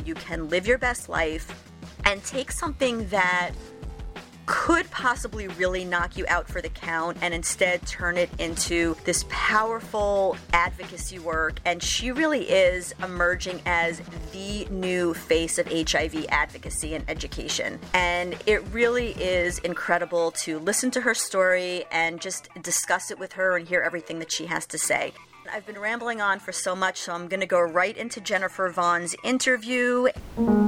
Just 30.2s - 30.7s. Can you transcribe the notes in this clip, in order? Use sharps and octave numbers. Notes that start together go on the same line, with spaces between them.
A#3
G#3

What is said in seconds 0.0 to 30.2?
you can live your best life and take something that could possibly really knock you out for the count and instead turn it into this powerful advocacy work. And she really is emerging as the new face of HIV advocacy and education. And it really is incredible to listen to her story and just discuss it with her and hear everything that she has to say. I've been rambling on for so much, so I'm going to go right into Jennifer Vaughan's interview.